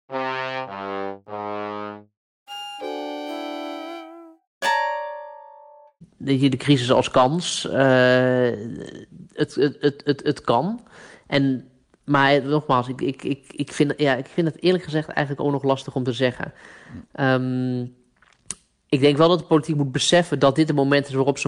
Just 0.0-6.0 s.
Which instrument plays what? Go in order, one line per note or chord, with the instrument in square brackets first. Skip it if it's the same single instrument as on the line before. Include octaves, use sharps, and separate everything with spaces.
[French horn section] C3
G2
G#2
[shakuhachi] G#5 [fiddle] F6
[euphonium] D4 [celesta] F#4 A4 C5 [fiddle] F#5 G5
[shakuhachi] E4
[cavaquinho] C#5 D5 A5 A#5